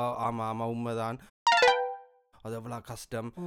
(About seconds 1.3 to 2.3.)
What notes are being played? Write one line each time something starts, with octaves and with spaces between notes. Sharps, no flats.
A#5
F5
A5
B4
G5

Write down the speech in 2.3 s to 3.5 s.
அது எவ்வளோ கஷ்டம்.